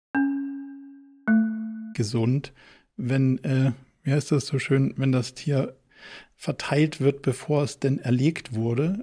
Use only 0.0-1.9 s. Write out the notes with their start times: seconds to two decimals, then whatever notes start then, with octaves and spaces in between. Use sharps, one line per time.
0.15 C#4
1.28 A3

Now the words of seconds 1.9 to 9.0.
gesund, wenn äh, wie heißt das so schön, wenn das Tier verteilt wird, bevor es denn erlegt wurde.